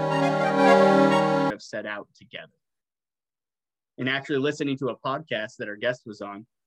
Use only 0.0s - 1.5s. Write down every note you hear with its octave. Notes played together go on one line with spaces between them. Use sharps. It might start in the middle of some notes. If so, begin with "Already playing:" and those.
Already playing: D#3 G3 C#4
A#5
F5 G#5
F5
D#5 G5
G5
C#5 F5
A#5 C#6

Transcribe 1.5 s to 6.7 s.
have set out together. And actually, listening to a podcast that our guest was on,